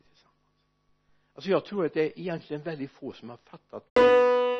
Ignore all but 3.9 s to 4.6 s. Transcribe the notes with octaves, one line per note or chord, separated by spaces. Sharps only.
B3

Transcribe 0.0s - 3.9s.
tillsammans. Alltså jag tror att det är egentligen väldigt få som har fattat